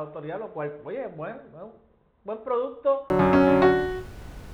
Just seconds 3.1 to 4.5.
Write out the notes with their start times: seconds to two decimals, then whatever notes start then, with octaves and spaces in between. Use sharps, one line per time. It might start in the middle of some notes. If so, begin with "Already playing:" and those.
Already playing: D3 F#3
3.19 F#2
3.33 C#4
3.47 D3
3.62 F#4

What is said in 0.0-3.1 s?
la autoridad, lo cual, oye, buen, buen producto.